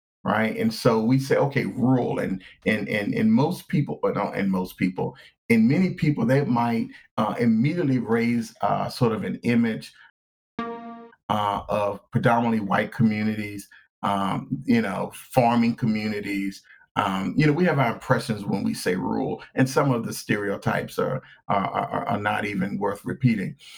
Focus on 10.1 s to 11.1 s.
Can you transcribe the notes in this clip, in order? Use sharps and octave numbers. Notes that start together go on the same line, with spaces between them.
A#3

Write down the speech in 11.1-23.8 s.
uh, of predominantly white communities, um, you know, farming communities. Um, you know, we have our impressions when we say rural, and some of the stereotypes are are, are, are not even worth repeating.